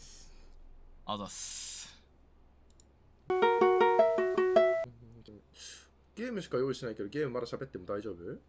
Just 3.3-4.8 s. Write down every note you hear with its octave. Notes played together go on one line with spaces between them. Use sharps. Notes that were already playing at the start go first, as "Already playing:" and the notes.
Already playing: F#4
A#4
F#4
A#4
E5
F#4
F#4
E5